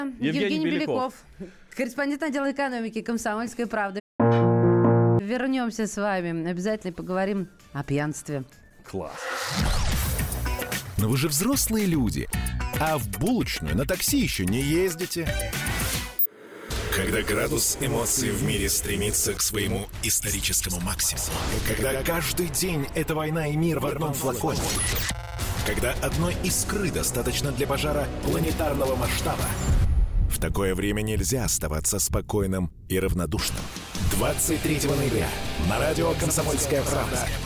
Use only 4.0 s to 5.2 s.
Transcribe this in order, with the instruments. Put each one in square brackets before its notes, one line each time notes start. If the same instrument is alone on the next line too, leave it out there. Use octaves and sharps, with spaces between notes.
[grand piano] A#2
F3
F3
A#2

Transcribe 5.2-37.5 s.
Вернемся с вами. Обязательно поговорим о пьянстве. Класс. Но вы же взрослые люди. А в булочную на такси еще не ездите. Когда градус эмоций в мире стремится к своему историческому максимуму. Когда каждый день это война и мир в одном флаконе. Когда одной искры достаточно для пожара планетарного масштаба такое время нельзя оставаться спокойным и равнодушным. 23 ноября на радио «Комсомольская правда»